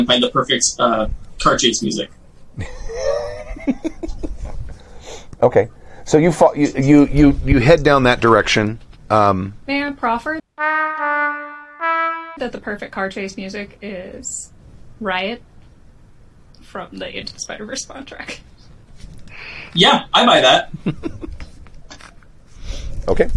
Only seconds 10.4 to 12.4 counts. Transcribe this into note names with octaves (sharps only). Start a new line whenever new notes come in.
D#4
D4
E4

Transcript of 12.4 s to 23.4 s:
that the perfect car chase music is Riot from the Into the Spider Verse soundtrack? Yeah, I buy that. okay.